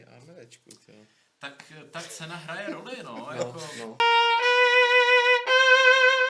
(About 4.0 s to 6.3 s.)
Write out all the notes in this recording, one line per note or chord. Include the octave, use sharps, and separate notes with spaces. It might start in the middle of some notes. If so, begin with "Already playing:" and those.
Already playing: A#4
B4
C5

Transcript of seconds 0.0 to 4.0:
AMDčku. jo. Tak ta cena hraje roli, no. No, jako, no.